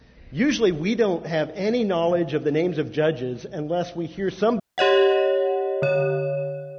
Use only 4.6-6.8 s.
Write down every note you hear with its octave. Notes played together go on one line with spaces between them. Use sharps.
G4 C#5 D#5 F#5
D3 C#5